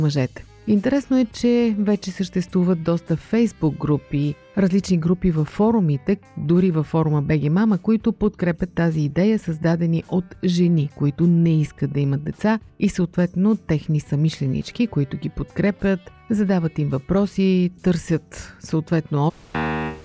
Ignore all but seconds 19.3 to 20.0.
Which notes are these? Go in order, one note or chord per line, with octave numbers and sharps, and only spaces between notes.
D#2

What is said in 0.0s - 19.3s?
мъжете. Интересно е, че вече съществуват доста фейсбук групи, различни групи във форумите, дори във форума BG Мама, които подкрепят тази идея, създадени от жени, които не искат да имат деца и съответно техни самишленички, които ги подкрепят, задават им въпроси, търсят съответно